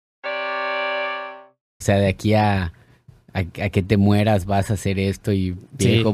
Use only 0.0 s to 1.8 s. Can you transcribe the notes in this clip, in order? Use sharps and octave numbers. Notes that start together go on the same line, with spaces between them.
C3 C#5 D5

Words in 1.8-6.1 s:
sea, de aquí a, a, a que te mueras vas a hacer esto y viejo,